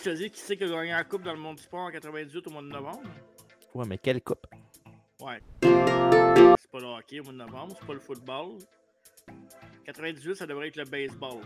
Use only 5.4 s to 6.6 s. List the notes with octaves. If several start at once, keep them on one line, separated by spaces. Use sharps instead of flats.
C3 F3 A#3 C5
A#4
A4
F3 A#3 G4